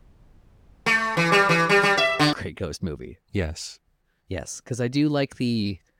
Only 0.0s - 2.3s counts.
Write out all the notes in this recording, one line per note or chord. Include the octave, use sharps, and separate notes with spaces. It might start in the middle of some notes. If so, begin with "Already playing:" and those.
A3
E3
G3
E3
G3
G3
E5
D3